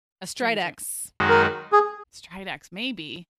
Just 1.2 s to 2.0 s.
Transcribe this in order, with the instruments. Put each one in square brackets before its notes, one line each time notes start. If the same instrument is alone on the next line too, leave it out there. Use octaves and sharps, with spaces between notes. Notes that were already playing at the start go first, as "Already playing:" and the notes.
Already playing: [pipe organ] F#2 D#3 G#3 D#4 F#4
[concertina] A#4
G#4